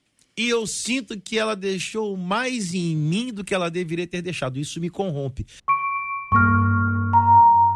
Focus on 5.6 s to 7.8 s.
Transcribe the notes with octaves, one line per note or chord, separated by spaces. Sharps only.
C#6 D7
G2 A#3 C#6 F6
A#5